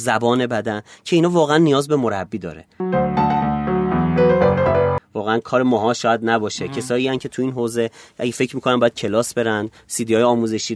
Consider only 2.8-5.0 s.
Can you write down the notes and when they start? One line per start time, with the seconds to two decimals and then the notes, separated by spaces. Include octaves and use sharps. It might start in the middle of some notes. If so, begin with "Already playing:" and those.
Already playing: F#3
2.92 D2 C5
3.17 D2 F#5 A5
3.30 F#5 A5
3.42 D2
3.67 F#3
3.91 E2
4.16 F#3 B4
4.29 C5
4.41 F#1 B4 D5
4.57 C5
4.66 F#1 E5
4.75 B4 D5